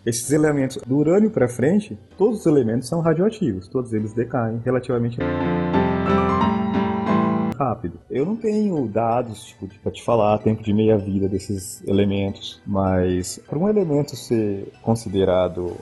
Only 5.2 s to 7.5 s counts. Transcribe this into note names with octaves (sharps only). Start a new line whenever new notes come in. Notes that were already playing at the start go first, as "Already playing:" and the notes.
Already playing: F2 D3 F3
F2 D3 F3
F2 C3 G3 A5
F2 C3 G3 E6
D6
C6
A2 G3 A#5
A2 G3
A2 E3 G3 C6